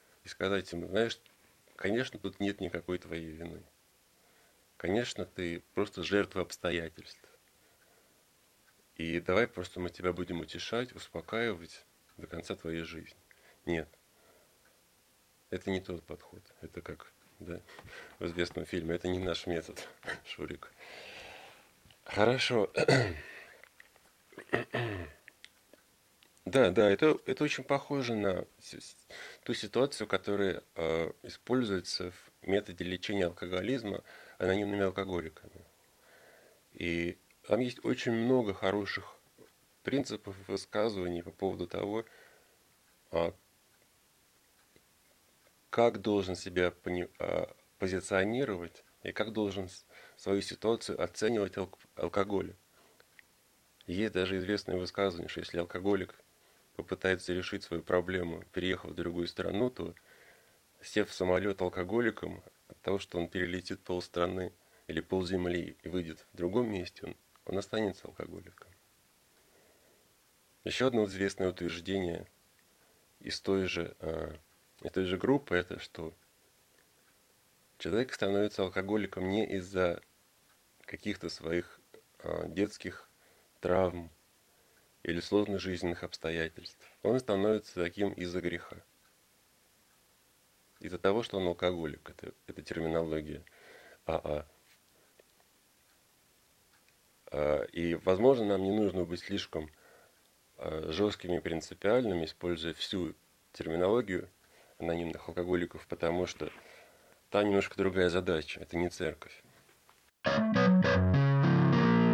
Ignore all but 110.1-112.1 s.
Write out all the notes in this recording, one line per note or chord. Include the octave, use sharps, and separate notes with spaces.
A3 C#5 D#5
F#3 B4 C#5
F#2 B4 C#5
C#3
F3
A#3